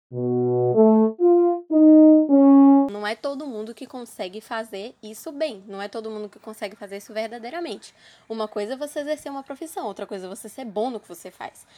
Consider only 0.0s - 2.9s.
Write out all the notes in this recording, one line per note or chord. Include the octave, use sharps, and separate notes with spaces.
B2
A3
F4
D#4
C#4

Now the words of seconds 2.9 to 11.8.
não é todo mundo que consegue fazer isso bem, não é todo mundo que consegue fazer isso verdadeiramente. Uma coisa é você exercer uma profissão, outra coisa é você ser bom no que você faz.